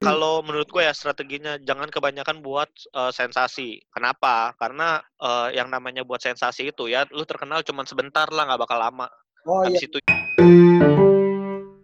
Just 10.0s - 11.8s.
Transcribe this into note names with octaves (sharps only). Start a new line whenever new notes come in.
D#7
F3
D3
G3